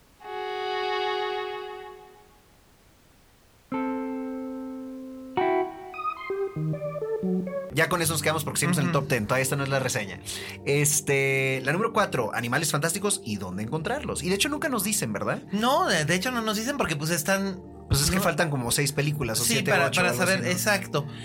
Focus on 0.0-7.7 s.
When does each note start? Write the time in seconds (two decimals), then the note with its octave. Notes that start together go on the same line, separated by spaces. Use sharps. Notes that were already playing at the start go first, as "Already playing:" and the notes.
0.24 F#4 G#4
3.72 C4 A4
5.37 E4 F#4 G5 A#5
5.94 D#6
6.17 C6
6.30 G4
6.56 D#3
6.73 D5
7.01 A4
7.23 F#3
7.47 C#5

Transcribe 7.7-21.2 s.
Ya con eso nos quedamos porque seguimos en el top 10. Todavía esta no es la reseña. Este, la número 4, animales fantásticos y dónde encontrarlos. Y de hecho nunca nos dicen, ¿verdad? No, de hecho no nos dicen porque pues están pues es que faltan como seis películas o sí, siete, para, para saber, exacto.